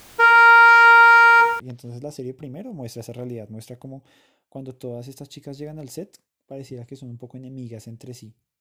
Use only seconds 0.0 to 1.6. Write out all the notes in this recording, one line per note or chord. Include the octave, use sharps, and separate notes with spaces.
A#4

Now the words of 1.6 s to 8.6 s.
Y entonces la serie primero muestra esa realidad, muestra como cuando todas estas chicas llegan al set, pareciera que son un poco enemigas entre sí.